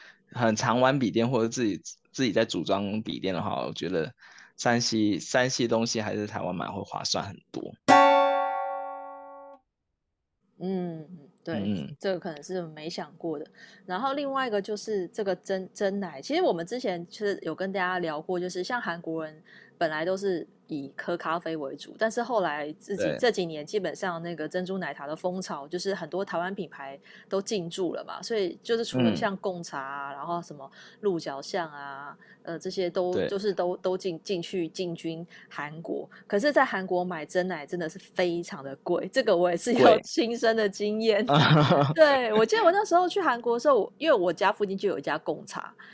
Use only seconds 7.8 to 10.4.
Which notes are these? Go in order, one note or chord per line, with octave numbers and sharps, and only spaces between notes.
C#4 C#5 F#5 G5 A5